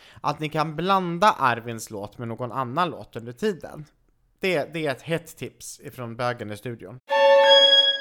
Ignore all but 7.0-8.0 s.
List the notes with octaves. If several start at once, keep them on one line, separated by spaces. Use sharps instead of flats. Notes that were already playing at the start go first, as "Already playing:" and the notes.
C#5 A5
G#6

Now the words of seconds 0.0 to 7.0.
att ni kan blanda Arvins låt med någon annan låt under tiden. Det, det är ett hett tips ifrån bögen i studion.